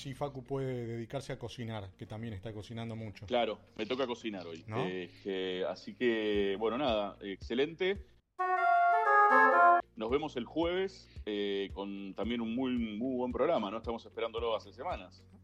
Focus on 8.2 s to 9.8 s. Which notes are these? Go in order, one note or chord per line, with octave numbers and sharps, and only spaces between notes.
F#4
F5
A4
G#4 C#5
C4 A4 C#5
F4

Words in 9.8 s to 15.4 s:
Nos vemos el jueves eh, con también un muy, muy buen programa, ¿no? Estamos esperándolo hace semanas.